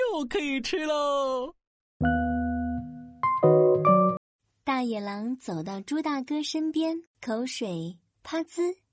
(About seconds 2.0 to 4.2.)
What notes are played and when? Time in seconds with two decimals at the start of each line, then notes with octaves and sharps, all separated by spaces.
2.01 D#2 B3 F5 F#6
3.23 C6
3.43 D#3 F#4 B4 C#5 D#5
3.85 F#3 D5 D6